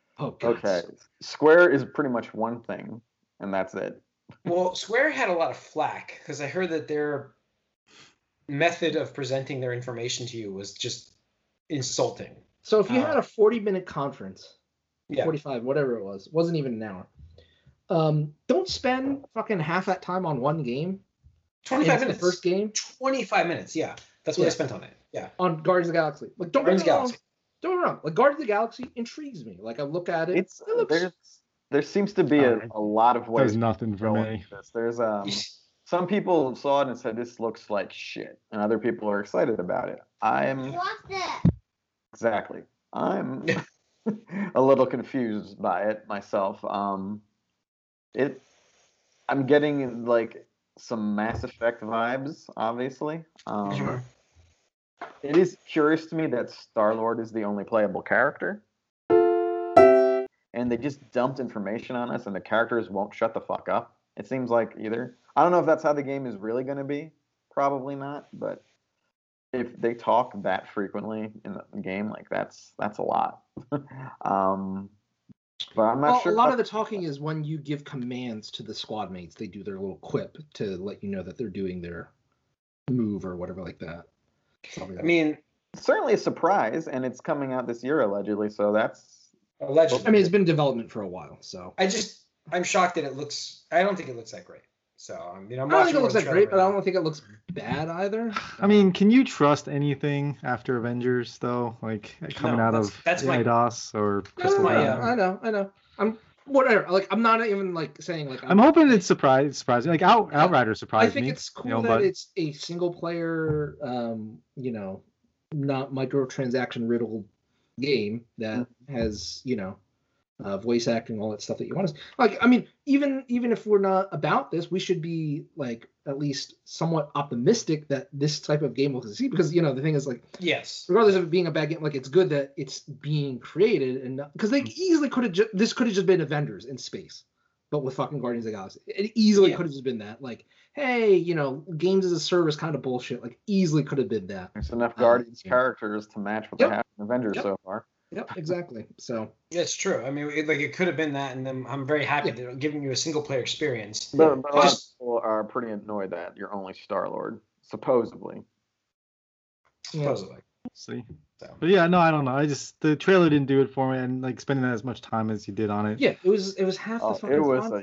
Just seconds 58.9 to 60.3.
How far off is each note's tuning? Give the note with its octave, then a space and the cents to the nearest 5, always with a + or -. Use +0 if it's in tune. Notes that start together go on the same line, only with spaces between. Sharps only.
F4 +0 A4 +0
C4 -5 G4 -30 E5 +0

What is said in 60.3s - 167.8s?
and they just dumped information on us, and the characters won't shut the fuck up. It seems like either. I don't know if that's how the game is really going to be. Probably not, but if they talk that frequently in the game, like that's that's a lot. um, but I'm not Well, sure. a lot of the talking is when you give commands to the squad mates, they do their little quip to let you know that they're doing their move or whatever like that. Stuff like I that. mean, certainly a surprise, and it's coming out this year allegedly. So that's allegedly. I mean, it's been in development for a while, so I just, I'm shocked that it looks, I don't think it looks that great. So, I mean, I'm I don't think it looks that trailer great, but I don't think it looks bad either. I mean, can you trust anything after Avengers though? Like coming No, out that's- of that's my- Eidos or Crystal no, no, my, I know, I know. I'm whatever. Like, I'm not even like saying like I'm hoping it's surprise surprising. Like Out Outrider surprised me. I think me. it's cool you know, that but it's a single player, um, you know, not microtransaction riddled game that Mm-hmm. has, you know, uh, voice acting, all that stuff that you want to. Like, I mean, even even if we're not about this, we should be like at least somewhat optimistic that this type of game will succeed because you know the thing is like Yes. regardless of it being a bad game, like it's good that it's being created and because they easily could have ju- this could have just been Avengers in space, but with fucking Guardians of the Galaxy, it easily Yeah. could have just been that. Like, hey, you know, games as a service kind of bullshit. Like, easily could have been that. there's enough Guardians yeah. characters to match what Yep. they have in Avengers Yep. so far. Yep, exactly. So It's true. I mean, it, like it could have been that, and then I'm very happy Yeah. that they're giving you a single player experience. But, but a lot of people are pretty annoyed that you're only Star Lord, supposedly. yeah. Supposedly. see. So. But yeah, no, I don't know. I just the trailer didn't do it for me, and like spending as much time as you did on it. yeah, it was it was half the Oh, it was fun.